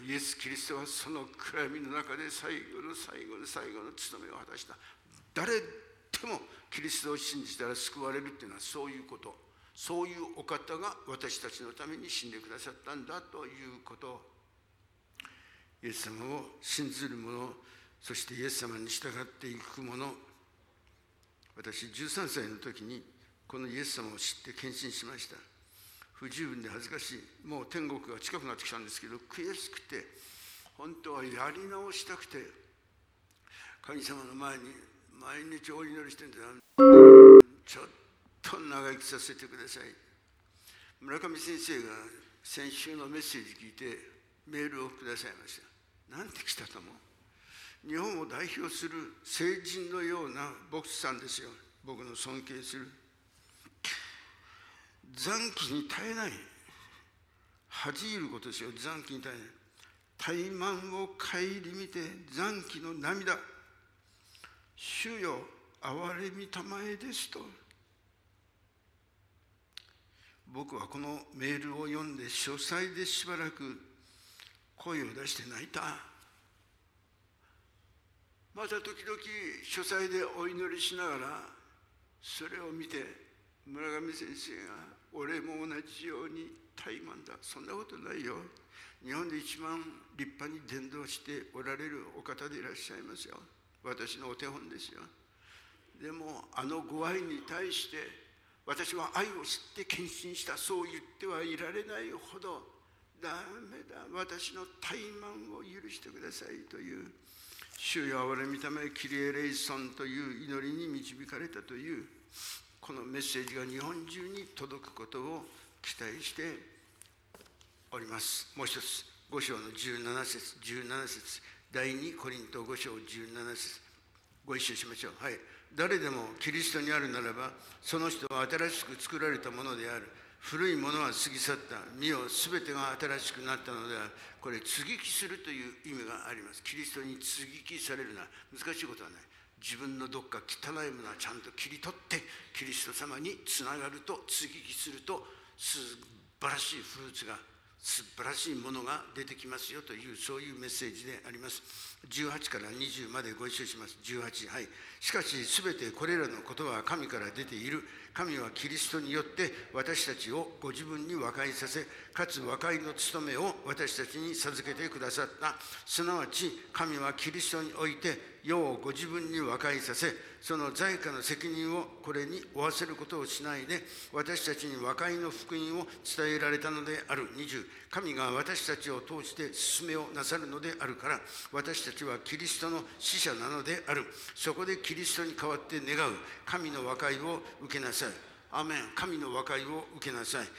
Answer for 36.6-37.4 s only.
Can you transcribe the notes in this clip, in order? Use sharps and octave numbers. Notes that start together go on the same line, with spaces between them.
C#4 C5 E6
C#4 D#4 G4 A4